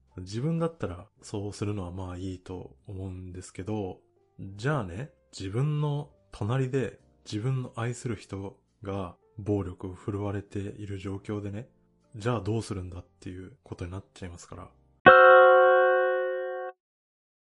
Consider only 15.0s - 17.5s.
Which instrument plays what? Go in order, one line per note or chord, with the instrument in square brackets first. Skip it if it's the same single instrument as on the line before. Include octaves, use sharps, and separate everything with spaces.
[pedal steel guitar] F#4 C5 E6 F6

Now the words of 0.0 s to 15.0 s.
自分だったらそうするのはまあいいと思うんですけど、じゃあね、自分の隣で自分の愛する人が暴力を振るわれている状況でね、じゃあどうするんだっていうことになっちゃいますから、